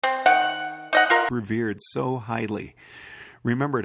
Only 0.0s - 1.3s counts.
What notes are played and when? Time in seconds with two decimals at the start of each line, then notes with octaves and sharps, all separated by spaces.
0.03 C4
0.26 D#3 F#5
0.93 D#4 D#5 F#5
1.10 F4 A#4